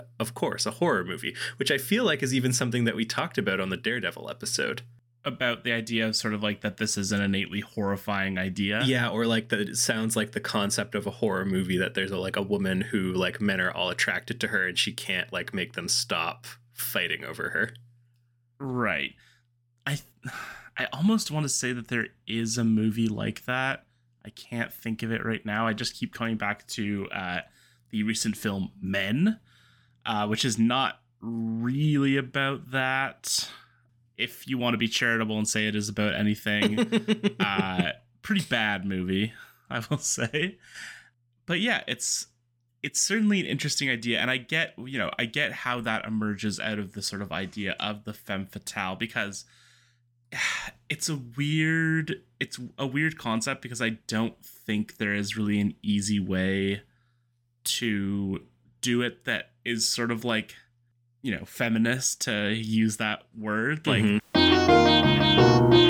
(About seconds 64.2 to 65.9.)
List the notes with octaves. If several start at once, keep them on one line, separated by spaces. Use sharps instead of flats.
F2 D#4
F#4
D#3 A#3 F4
D#4
C#2 D#4
D#4
B2 A#3 F4 F#4
F3 D#4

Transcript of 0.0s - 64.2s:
of course, a horror movie, which I feel like is even something that we talked about on the Daredevil episode. About the idea of sort of like that this is an innately horrifying idea. Yeah, or like that it sounds like the concept of a horror movie that there's a, like a woman who like men are all attracted to her and she can't like make them stop fighting over her. Right. I I almost want to say that there is a movie like that. I can't think of it right now. I just keep coming back to uh, the recent film Men, uh, which is not really about that. If you want to be charitable and say it is about anything, uh, pretty bad movie, I will say. But yeah, it's it's certainly an interesting idea, and I get you know I get how that emerges out of the sort of idea of the femme fatale because it's a weird it's a weird concept because I don't think there is really an easy way to do it that is sort of like you know feminist to use that word like Mhm.